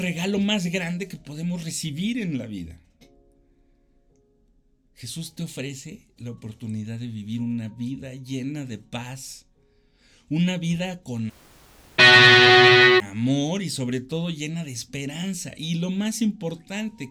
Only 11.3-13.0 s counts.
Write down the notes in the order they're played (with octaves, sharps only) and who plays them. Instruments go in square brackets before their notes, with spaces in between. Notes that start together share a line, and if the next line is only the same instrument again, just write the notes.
[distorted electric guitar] F#4 D#5